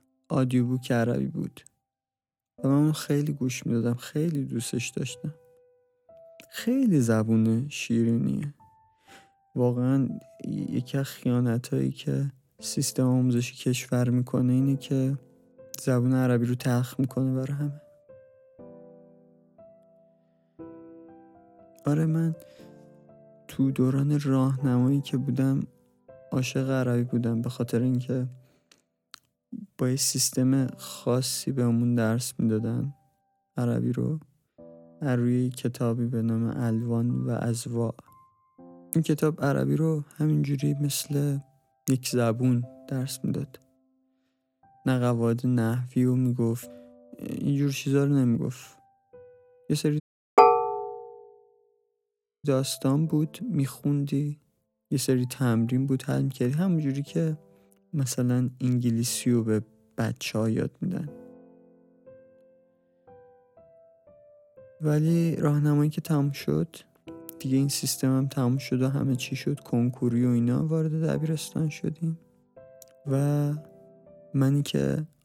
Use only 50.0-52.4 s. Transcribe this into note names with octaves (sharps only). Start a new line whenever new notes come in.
G#4 A#4 F#5 A5